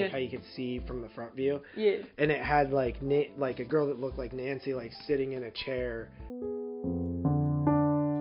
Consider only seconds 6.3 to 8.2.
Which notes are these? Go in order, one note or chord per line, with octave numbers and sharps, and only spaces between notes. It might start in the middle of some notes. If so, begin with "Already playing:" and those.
Already playing: B3
G#4
F2
D3
D4